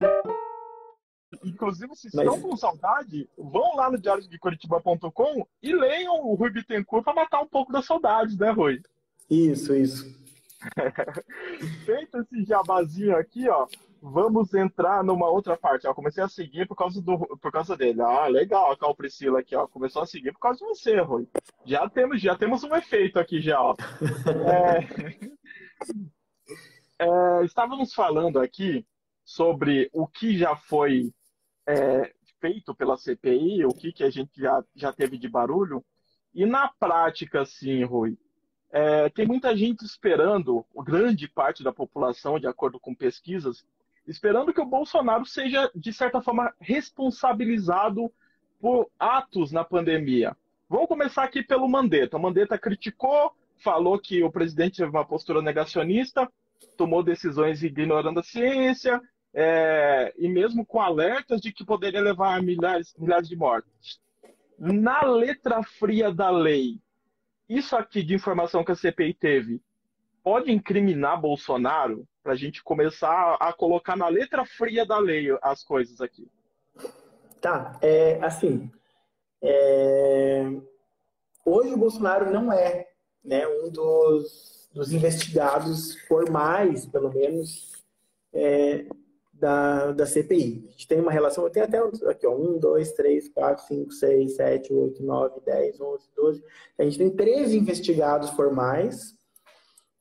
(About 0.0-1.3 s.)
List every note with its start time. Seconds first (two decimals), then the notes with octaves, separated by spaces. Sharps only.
0.01 G4 D5 D#5
0.25 A4 A#4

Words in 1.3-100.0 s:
Inclusive, se Mas... estão com saudade, vão lá no diário de Curitiba.com e leiam o Rui Bittencourt para matar um pouco da saudade, né, Rui? Isso, isso. Feito esse jabazinho aqui, ó, vamos entrar numa outra parte. Ó, comecei a seguir por causa, do, por causa dele. Ah, legal, a Cal Priscila aqui, ó, começou a seguir por causa de você, Rui. Já temos, já temos um efeito aqui já, ó. É... É, estávamos falando aqui sobre o que já foi é, feito pela CPI, o que, que a gente já, já teve de barulho, e na prática, sim, Rui, é, tem muita gente esperando, grande parte da população, de acordo com pesquisas, esperando que o Bolsonaro seja, de certa forma, responsabilizado por atos na pandemia. Vamos começar aqui pelo Mandetta. O Mandetta criticou, falou que o presidente teve uma postura negacionista, tomou decisões ignorando a ciência, é, e mesmo com alertas de que poderia levar a milhares, milhares de mortes. Na letra fria da lei, isso aqui de informação que a CPI teve, pode incriminar Bolsonaro? Para a gente começar a colocar na letra fria da lei as coisas aqui. Tá, é, assim, é, hoje o Bolsonaro não é né, um dos dos investigados formais, pelo menos, é, da, da CPI. A gente tem uma relação, tem até aqui, ó, 1, 2, 3, 4, 5, 6, 7, 8, 9, 10, 11, 12. A gente tem 13 investigados formais,